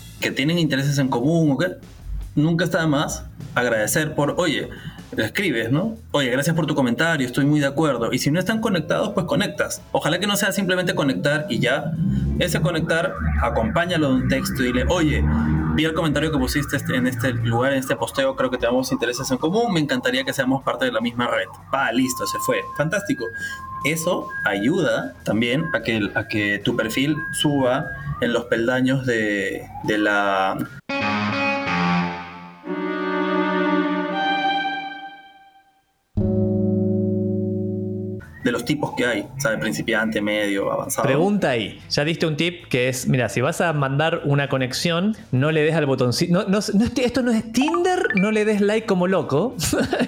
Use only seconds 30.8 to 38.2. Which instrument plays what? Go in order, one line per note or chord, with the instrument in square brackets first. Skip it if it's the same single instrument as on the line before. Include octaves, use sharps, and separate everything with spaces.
[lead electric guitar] C#4
G#2
C#4
F2
[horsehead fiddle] F#3 [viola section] D4 D#4
[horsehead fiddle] G5
[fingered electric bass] G#2 F#3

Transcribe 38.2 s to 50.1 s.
de los tipos que hay, ¿sabes? Principiante, medio, avanzado. Pregunta ahí. Ya diste un tip que es, mira, si vas a mandar una conexión, no le des al botoncito. No, no, no es- esto no es Tinder, no le des like como loco.